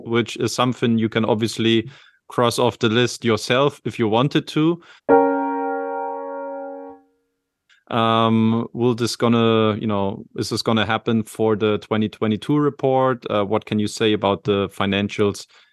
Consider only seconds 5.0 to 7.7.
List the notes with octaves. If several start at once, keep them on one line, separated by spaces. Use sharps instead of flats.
C#4 A#4 G5